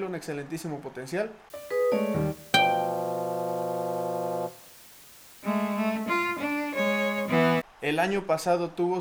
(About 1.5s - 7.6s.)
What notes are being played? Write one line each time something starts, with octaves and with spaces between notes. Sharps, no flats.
D5
G#4 B4 D#6
G#3 A3 C#5 D5
D#2 D#3 G3
B2 F3 G5
G#3 A3
A3
F4
D4
G#3 C#5
E3 B3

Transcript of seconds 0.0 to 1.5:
un excelentísimo potencial.